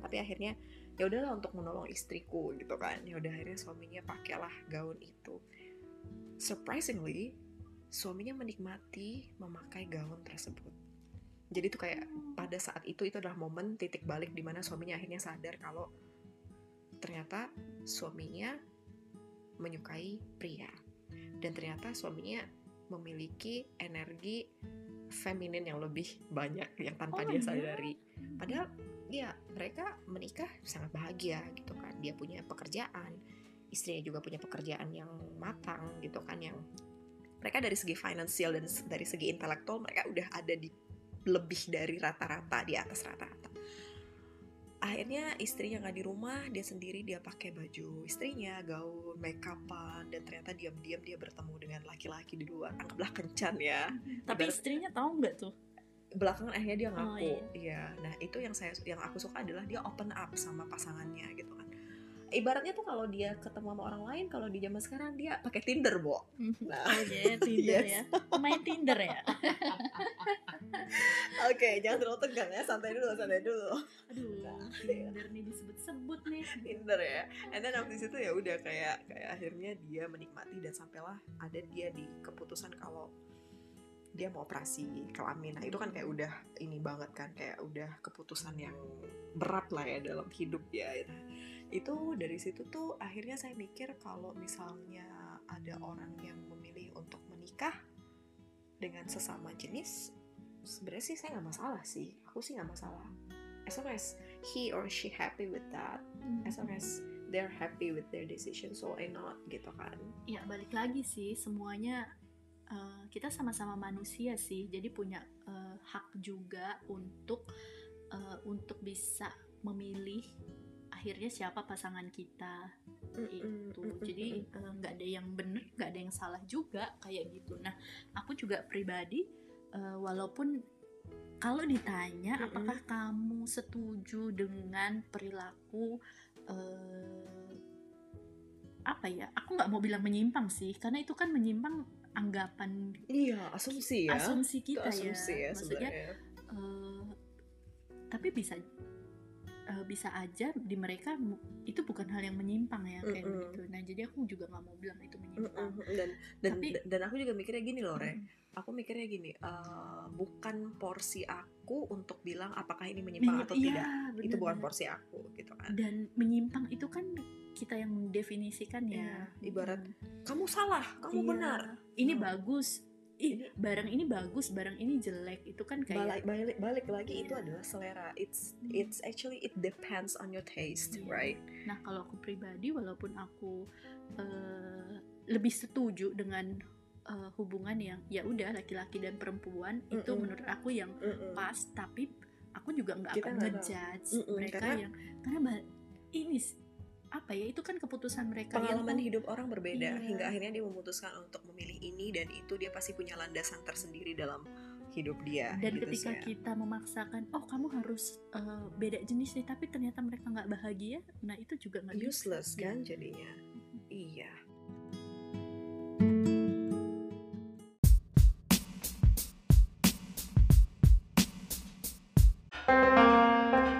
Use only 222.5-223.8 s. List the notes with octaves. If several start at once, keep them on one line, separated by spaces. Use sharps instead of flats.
C4
C4
A#3
C4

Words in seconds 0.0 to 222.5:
Tapi akhirnya ya udahlah untuk menolong istriku gitu kan. Ya udah akhirnya suaminya pakailah gaun itu. Surprisingly suaminya menikmati memakai gaun tersebut jadi tuh kayak pada saat itu itu adalah momen titik balik di mana suaminya akhirnya sadar kalau ternyata suaminya menyukai pria. Dan ternyata suaminya memiliki energi feminin yang lebih banyak yang tanpa oh, dia sadari. Padahal ya mereka menikah sangat bahagia gitu kan. Dia punya pekerjaan istrinya juga punya pekerjaan yang matang gitu kan yang mereka dari segi finansial dan dari segi intelektual mereka udah ada di lebih dari rata-rata di atas rata-rata. Akhirnya istrinya nggak di rumah dia sendiri dia pakai baju istrinya gaun make upan dan ternyata diam-diam dia bertemu dengan laki-laki di luar. Anggaplah kencan ya. Tapi istrinya tahu nggak tuh? Belakangan akhirnya dia ngaku. oh, iya. iya. Nah itu yang saya yang aku suka adalah dia open up sama pasangannya gitu kan ibaratnya tuh kalau dia ketemu sama orang lain kalau di zaman sekarang dia pakai Tinder bo. Nah oh yeah, Tinder yes. ya. Main Tinder ya? Oke okay, jangan terlalu tegang ya. Santai dulu santai dulu. Aduh nah, Tinder nih disebut-sebut nih. Tinder ya. And then abis itu ya udah kayak kayak akhirnya dia menikmati dan sampailah ada dia di keputusan kalau dia mau operasi kelamin. Nah itu kan kayak udah ini banget kan kayak udah keputusan yang berat lah ya dalam hidup ya nah, itu dari situ tuh akhirnya saya mikir kalau misalnya ada orang yang memilih untuk menikah dengan sesama jenis sebenarnya sih saya nggak masalah sih. Aku sih nggak masalah. As long as he or she happy with that. As long as they're happy with their decision so why not? Gitu kan. Ya balik lagi sih semuanya uh, kita sama-sama manusia sih. Jadi punya uh, hak juga untuk uh, untuk bisa memilih akhirnya siapa pasangan kita? Itu. jadi nggak uh, ada yang benar nggak ada yang salah juga kayak gitu. Nah aku juga pribadi uh, walaupun kalau ditanya mm apakah kamu setuju dengan perilaku uh, apa ya aku nggak mau bilang menyimpang sih karena itu kan menyimpang anggapan iya asumsi ya. asumsi kita asumsi ya, ya maksudnya uh, tapi bisa uh, bisa aja di mereka itu bukan hal yang menyimpang ya kayak mm -hmm. gitu nah jadi aku juga nggak mau bilang itu menyimpang mm -hmm. dan dan tapi, dan aku juga mikirnya gini loh re mm -hmm. aku mikirnya gini uh, bukan porsi aku untuk bilang apakah ini menyimpang atau iya, tidak bener, itu bukan porsi aku gitu kan dan menyimpang itu kan kita yang mendefinisikan ya. Iya, ibarat hmm. kamu salah, kamu iya. benar. Ini hmm. bagus. Ih, barang ini bagus, barang ini jelek. Itu kan kayak balik balik balik lagi iya. itu adalah selera. It's it's actually it depends on your taste, iya. right? Nah, kalau aku pribadi walaupun aku uh, lebih setuju dengan uh, hubungan yang ya udah laki-laki dan perempuan mm -mm. itu menurut aku yang mm -mm. pas, tapi aku juga nggak akan ngejudge mm -mm, mereka karena, yang karena ini apa ya itu kan keputusan mereka pengalaman hidup orang berbeda iya. hingga akhirnya dia memutuskan untuk memilih ini dan itu dia pasti punya landasan tersendiri dalam hidup dia dan gitu ketika saya. kita memaksakan oh kamu harus uh, beda jenis nih tapi ternyata mereka nggak bahagia nah itu juga nggak useless bisa. kan jadinya iya